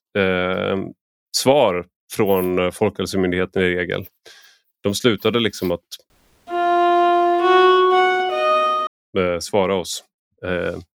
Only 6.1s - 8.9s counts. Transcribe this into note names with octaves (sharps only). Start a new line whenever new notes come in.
F4
F#4
F#5
D#5